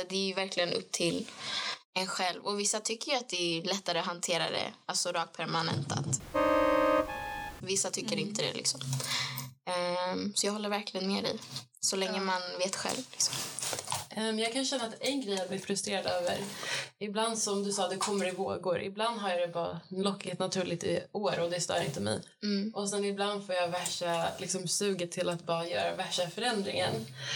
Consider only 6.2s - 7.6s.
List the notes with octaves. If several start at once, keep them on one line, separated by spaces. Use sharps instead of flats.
D4 D#4 C5 C#5 D#5
G#5 A5